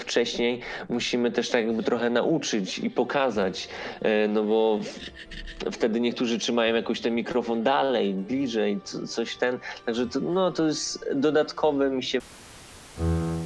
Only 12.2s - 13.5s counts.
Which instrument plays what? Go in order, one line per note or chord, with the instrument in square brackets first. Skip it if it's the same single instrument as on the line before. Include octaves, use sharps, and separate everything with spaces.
[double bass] E2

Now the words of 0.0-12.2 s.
wcześniej musimy też tak jakby trochę nauczyć i pokazać, e, no bo wtedy niektórzy trzymają jakoś ten mikrofon dalej, bliżej, coś ten, także to, no to jest dodatkowy, mi się